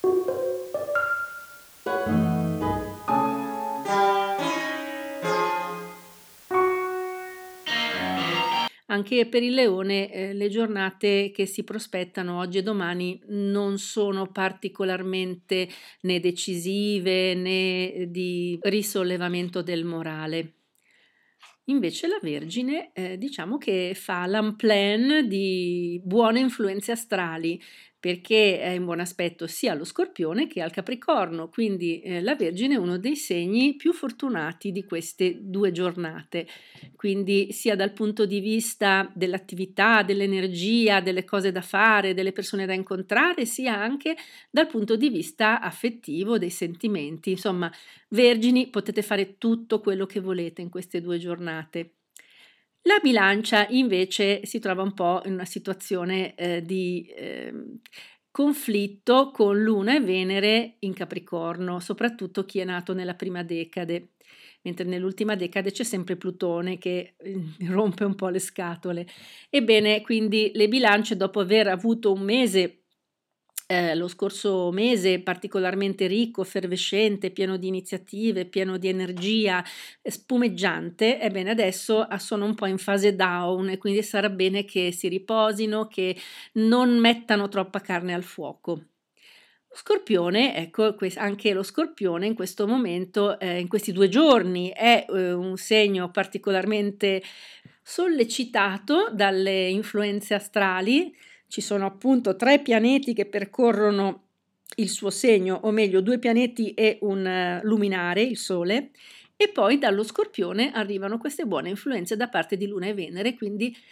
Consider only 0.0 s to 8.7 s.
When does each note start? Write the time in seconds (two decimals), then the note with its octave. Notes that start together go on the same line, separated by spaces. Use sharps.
0.04 F#4
0.28 C5
0.74 D5
0.95 F6
1.86 B4 C#5 F#5
2.06 F#2 E3 A3 D#4
2.60 B1 G2 G#4 B4 D#5
3.08 C#3 A3 G#5 A5 D#6
3.85 G3 G4
4.38 C#4 D#4 E4
5.22 F3 G#4
6.51 F#4 C#6
7.67 A#3 D#4
7.94 F#2
8.18 E3 F3
8.35 A#5
8.52 D#2 G5